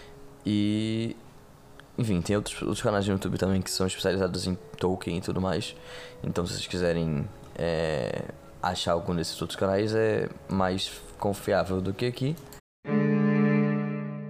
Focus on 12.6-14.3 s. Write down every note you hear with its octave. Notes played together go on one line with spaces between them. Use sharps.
D3 G#3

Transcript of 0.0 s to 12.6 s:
E. Enfim, tem outros, outros canais no YouTube também que são especializados em Tolkien e tudo mais. Então, se vocês quiserem é, achar algum desses outros canais, é mais confiável do que aqui.